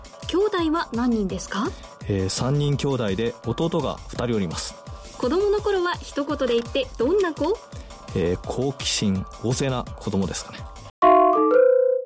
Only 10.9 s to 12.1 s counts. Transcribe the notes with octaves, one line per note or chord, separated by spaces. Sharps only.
D#4 F#4 E5 F5 C6 C#6
D#4 A4 D6
B4 C5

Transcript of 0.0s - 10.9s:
兄弟は何人ですか？えー、3人兄弟で弟が2人おります。子供の頃は一言で言ってどんな子？えー、好奇心旺盛な子供ですかね。